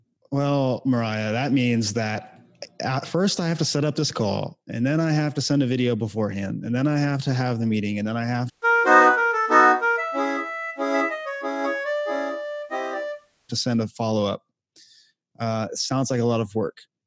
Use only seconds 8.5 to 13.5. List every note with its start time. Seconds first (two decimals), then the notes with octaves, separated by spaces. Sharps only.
8.64 A#4
8.85 B3 D#4 F#4 C5
9.00 B4
9.17 A#4
9.33 A4
9.49 B3 D#4 F#4 A4
9.81 A#4
9.98 E5
10.14 C#4 E4 G#4
10.78 C#4 E4 G#4
10.94 E5
11.10 D#5
11.26 C#5
11.43 C#4 E4 G#4
11.64 C#5
11.85 D5
12.06 C#4 E4 G#4
12.71 C4 E4 G4 D#5
12.92 D5